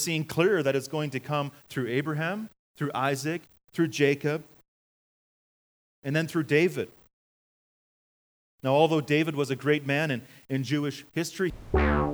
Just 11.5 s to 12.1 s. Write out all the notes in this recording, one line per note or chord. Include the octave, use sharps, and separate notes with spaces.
D2